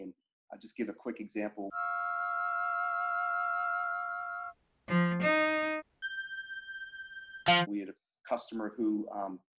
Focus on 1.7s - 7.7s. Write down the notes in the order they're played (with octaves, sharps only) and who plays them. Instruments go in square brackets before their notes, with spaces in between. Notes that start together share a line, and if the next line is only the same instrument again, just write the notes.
[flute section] F5 C#6 E6 F6
[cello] F3
D#4
[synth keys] G6
[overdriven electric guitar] F3 [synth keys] F5